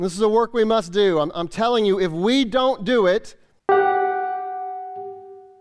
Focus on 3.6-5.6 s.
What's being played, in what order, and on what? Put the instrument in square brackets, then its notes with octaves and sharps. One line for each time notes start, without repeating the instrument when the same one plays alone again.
[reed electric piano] G4 F#5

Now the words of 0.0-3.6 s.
this is a work we must do. I'm, I'm telling you, if we don't do it,